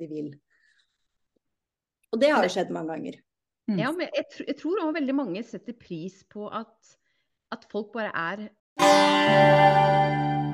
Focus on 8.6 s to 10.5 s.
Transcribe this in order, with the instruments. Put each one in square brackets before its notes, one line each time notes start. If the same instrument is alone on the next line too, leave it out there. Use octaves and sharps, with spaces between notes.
[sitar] G3 F4 [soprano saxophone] D4 [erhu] G5
[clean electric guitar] D2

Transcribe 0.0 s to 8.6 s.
de vil. Og det har jo skjedd mange ganger. Mm. Ja, men jeg, jeg tror også veldig mange setter pris på at, at folk bare er